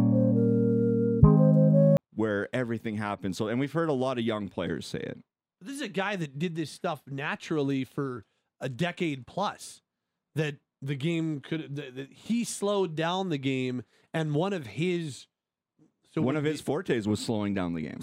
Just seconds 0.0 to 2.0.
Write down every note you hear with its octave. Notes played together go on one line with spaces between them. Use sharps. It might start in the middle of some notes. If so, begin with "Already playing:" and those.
Already playing: A#2 G3 A#3 C#4
C5
A#4
D#3 G#3 C4 G#4
C5
C5
C#5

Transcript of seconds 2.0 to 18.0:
where everything happens. So, and we've heard a lot of young players say it. This is a guy that did this stuff naturally for a decade plus. That the game could that, that he slowed down the game, and one of his so One would of his fortes was slowing down the game.